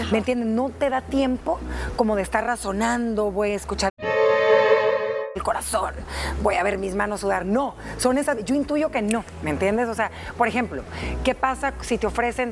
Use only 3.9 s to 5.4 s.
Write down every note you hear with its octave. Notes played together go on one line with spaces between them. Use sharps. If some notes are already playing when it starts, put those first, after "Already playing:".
A4 C5 C#5 D#5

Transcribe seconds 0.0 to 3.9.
¿Me entiendes? No te da tiempo como de estar razonando, voy a escuchar